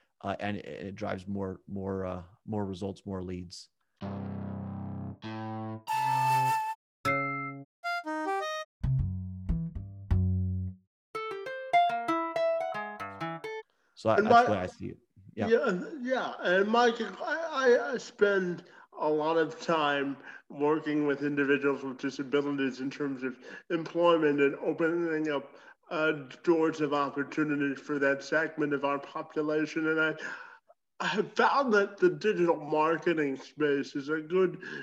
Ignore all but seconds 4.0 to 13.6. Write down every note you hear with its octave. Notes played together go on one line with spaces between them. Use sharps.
C2 G2
A2
C3 A5 A#5
C#3 E6 C7
F5
D#4
G4
D#5
C3
F#2
E3
G2
F#2
A4
G4
C5
F5
A#3
E4
E5
F#5
G#3
G2
E3
A4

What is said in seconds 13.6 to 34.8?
So that's my, way I see it. Yeah, yeah, yeah. And Mike, I, I spend a lot of time working with individuals with disabilities in terms of employment and opening up uh, doors of opportunity for that segment of our population. And I, I have found that the digital marketing space is a good